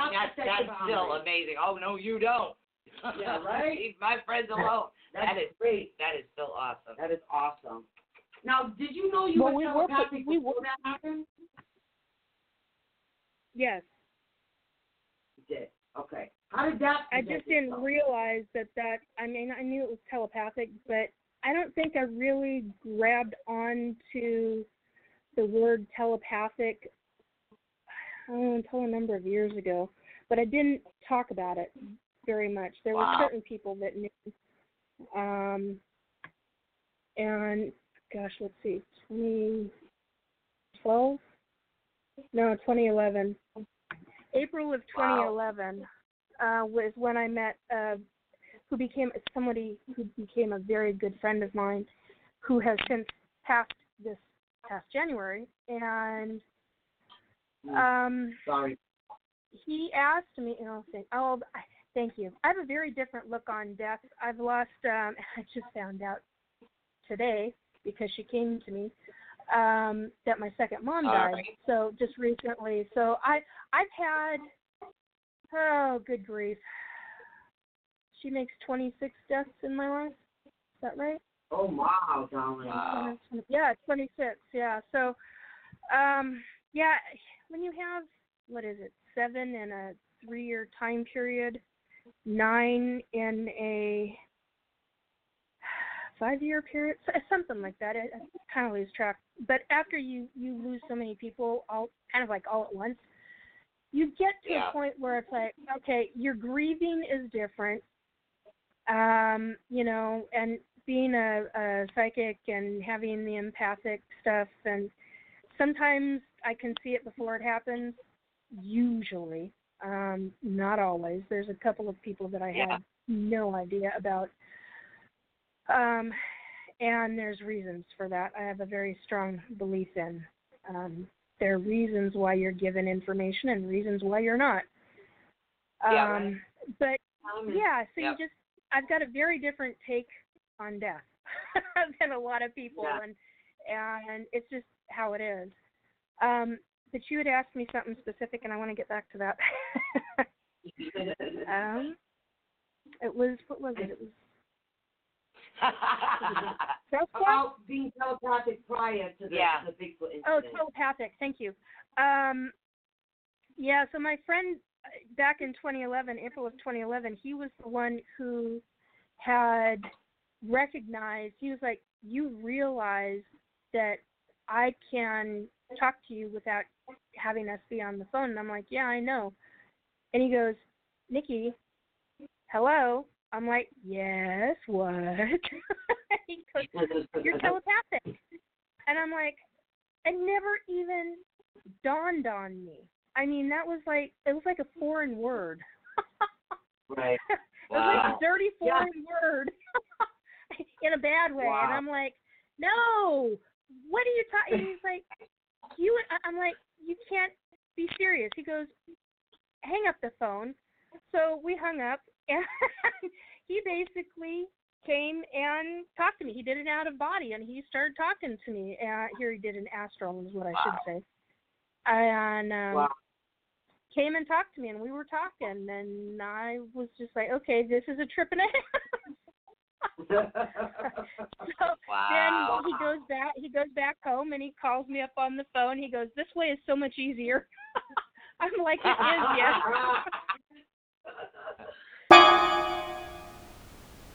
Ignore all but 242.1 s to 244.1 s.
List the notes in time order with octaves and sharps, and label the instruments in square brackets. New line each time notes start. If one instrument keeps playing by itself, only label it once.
[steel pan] F4 D#5 F#5 G#5 D6